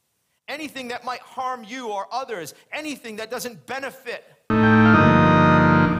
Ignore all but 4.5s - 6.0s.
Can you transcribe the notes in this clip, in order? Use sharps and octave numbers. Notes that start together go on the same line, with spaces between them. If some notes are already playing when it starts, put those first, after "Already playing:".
Already playing: A2 A3 D#4
G5
F5
G2 D3 F3 A#3 D#4 D#5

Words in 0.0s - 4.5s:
anything that might harm you or others, anything that doesn't benefit